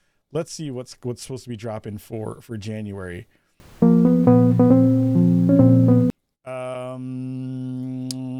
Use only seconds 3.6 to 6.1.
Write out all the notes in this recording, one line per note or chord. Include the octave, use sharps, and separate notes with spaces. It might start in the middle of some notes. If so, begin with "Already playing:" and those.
F3 A#3
B3
A#2 B3
B3
A#2 C4
F3
C#4
A#2 C4
B3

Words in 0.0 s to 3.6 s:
Let's see what's what's supposed to be dropping for for January.